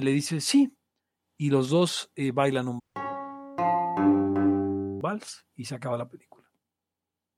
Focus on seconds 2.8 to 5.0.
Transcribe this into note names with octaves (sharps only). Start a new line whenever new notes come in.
C#4
F3
G2
G2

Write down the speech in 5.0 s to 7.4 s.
vals y se acaba la película.